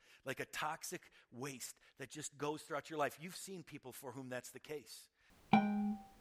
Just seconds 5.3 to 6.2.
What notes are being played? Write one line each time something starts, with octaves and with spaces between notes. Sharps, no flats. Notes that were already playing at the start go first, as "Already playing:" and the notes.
G#3 G5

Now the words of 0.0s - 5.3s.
like a toxic waste that just goes throughout your life. You've seen people for whom that's the case.